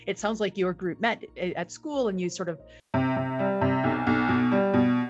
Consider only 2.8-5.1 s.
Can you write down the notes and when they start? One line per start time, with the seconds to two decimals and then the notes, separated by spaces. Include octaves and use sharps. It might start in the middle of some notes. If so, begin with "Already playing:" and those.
2.94 C3
3.16 C3
3.39 G3
3.61 C3
3.84 B1
4.07 B1
4.29 B2
4.52 G3
4.74 B2